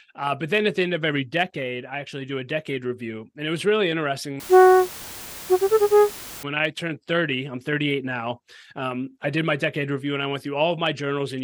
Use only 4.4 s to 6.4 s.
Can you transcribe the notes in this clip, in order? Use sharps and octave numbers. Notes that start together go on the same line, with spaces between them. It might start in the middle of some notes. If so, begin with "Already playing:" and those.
F#4
F#4
G4
A4
G#4
G#4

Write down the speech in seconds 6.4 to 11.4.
When I turned 30, I'm 38 now. Um, I did my decade review, and I went through all of my journals and